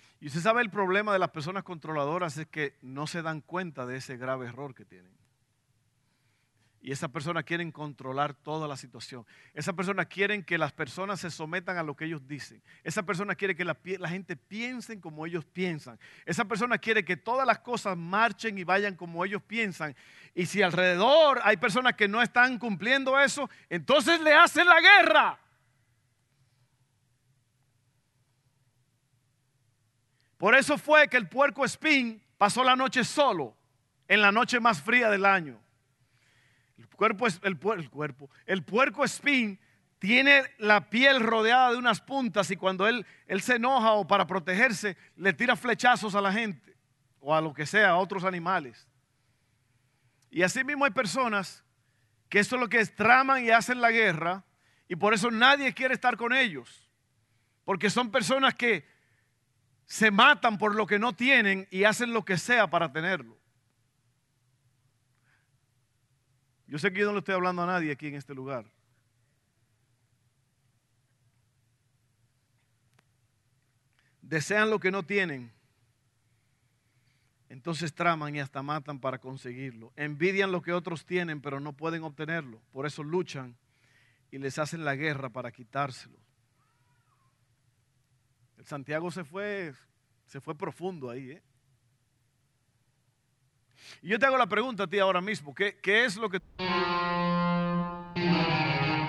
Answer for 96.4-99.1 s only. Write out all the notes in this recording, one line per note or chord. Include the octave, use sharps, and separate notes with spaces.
F#3
F3
F3
D#3
E3
D#3
C#3
D#3